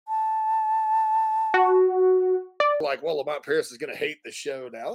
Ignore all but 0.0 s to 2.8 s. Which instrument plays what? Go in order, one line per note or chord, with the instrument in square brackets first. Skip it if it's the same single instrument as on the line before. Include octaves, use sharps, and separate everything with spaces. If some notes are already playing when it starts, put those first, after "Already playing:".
[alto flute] A5
[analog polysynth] F#4
D5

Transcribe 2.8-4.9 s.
like, "Well, Lamont Paris is going to hate the show now."